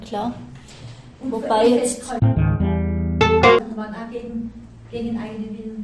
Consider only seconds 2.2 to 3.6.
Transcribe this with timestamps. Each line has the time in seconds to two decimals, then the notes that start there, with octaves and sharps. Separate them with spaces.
2.22 A2 C4
2.36 C#2 G#2 D#3
2.60 E2 G3
3.21 A4
3.43 A#3 F#4 C5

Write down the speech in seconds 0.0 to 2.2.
klar. Und Wobei jetzt